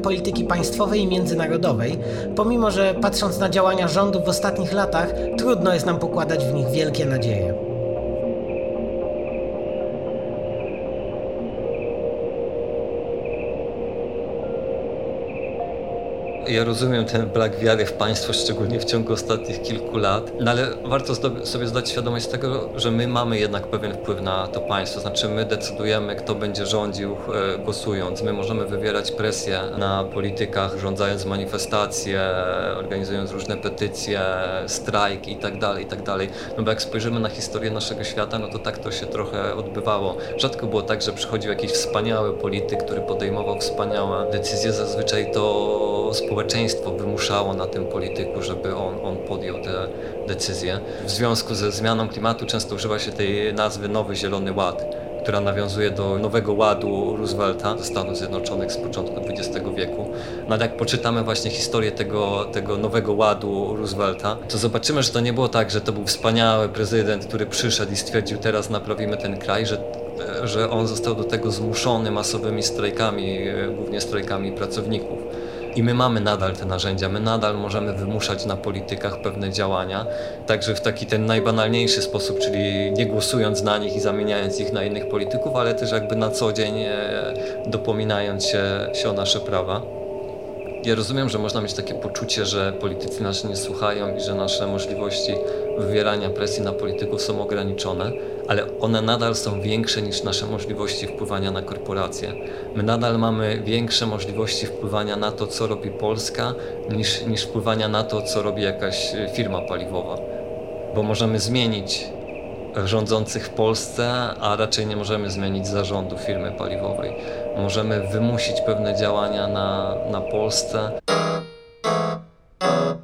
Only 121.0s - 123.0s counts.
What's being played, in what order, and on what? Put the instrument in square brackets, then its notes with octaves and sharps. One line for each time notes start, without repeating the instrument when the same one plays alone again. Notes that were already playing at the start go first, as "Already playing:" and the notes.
[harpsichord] G2 E3 G#3 A#4
G#2 E3 A3
E2 C#3 F#3